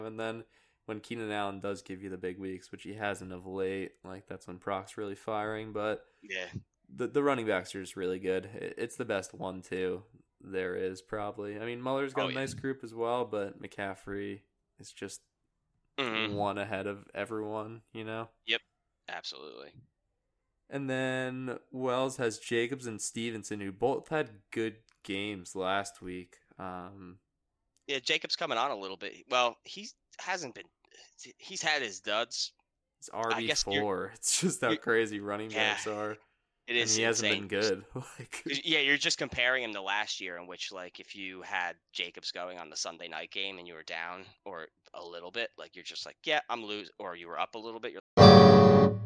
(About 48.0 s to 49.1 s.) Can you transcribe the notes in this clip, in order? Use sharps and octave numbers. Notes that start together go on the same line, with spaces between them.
A1 G2 C#3 F#3 D6